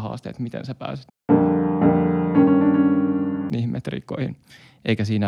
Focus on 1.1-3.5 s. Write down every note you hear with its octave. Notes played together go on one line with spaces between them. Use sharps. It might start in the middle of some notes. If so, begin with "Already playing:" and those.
F2 D3 G3 A#3
F2 D3 G3 A#3
G2 D#3 G3 A#3 C#4
C#4
D4
C#4